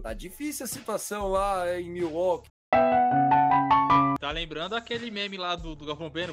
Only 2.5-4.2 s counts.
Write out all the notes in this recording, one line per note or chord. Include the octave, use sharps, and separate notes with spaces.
B3 E5 G5
F#5
C#3 F#5
F#5 A5
C#3 G5 B5
A5 C#6
C#3 B5 D6